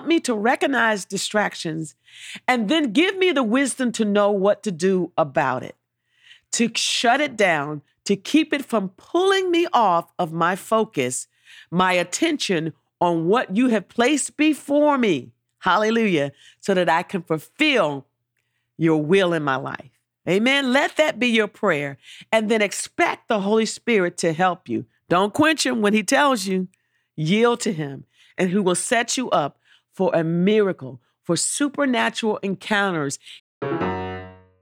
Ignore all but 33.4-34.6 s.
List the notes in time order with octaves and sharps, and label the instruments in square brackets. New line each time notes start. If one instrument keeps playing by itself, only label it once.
[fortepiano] C#3
E3
F#2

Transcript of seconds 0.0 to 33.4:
me to recognize distractions and then give me the wisdom to know what to do about it, to shut it down, to keep it from pulling me off of my focus, my attention on what you have placed before me. Hallelujah. So that I can fulfill your will in my life. Amen. Let that be your prayer. And then expect the Holy Spirit to help you. Don't quench him when he tells you. Yield to him, and who will set you up for a miracle, for supernatural encounters,